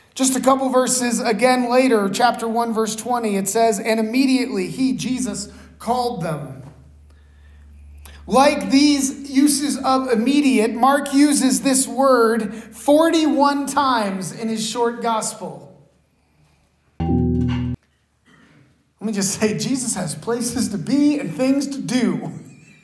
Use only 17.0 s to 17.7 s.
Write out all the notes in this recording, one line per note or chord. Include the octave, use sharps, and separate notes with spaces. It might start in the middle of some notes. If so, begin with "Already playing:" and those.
Already playing: E2 G5
B2 F#3
B2